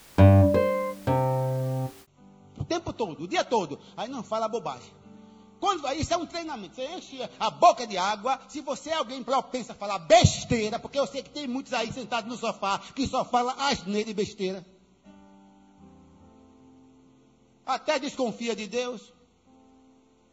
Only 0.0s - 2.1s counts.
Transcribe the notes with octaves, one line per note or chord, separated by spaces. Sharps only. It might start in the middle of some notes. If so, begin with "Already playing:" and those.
G2
C5
C3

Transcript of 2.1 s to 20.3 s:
O tempo todo, o dia todo. Aí não fala bobagem. Quando, isso é um treinamento. Você enche a boca de água. Se você é alguém propenso a falar besteira, porque eu sei que tem muitos aí sentados no sofá que só fala asneira e besteira. Até desconfia de Deus.